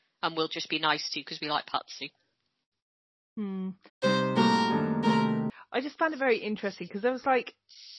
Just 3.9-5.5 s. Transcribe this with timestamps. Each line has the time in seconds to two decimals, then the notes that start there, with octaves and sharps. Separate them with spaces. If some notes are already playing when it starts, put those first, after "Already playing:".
4.03 C3 G3 C4 D#4 C5
4.36 A2 G3 A#3 F#4 A#4 C5
4.70 F#2 D#3 A3 D4 A4
5.03 C3 D#3 A3 C4 A#4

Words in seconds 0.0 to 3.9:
and we'll just be nice to because we like Patsy. Hmm,